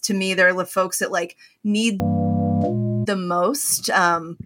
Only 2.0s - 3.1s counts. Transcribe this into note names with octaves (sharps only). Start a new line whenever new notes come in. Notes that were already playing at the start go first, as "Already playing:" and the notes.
Already playing: G2 E3 G3 A#3
A#2 G#3